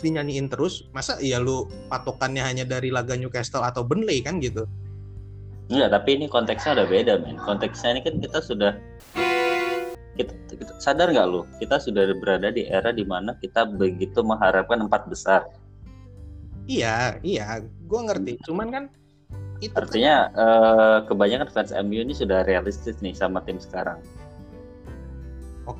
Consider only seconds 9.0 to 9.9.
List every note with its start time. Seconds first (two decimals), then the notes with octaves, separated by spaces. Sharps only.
9.16 F4 F#4 B4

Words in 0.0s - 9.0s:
dinyanyiin terus masa iya lu patokannya hanya dari laga Newcastle atau Burnley kan gitu? Enggak, tapi ini konteksnya udah beda men. Konteksnya ini kan kita sudah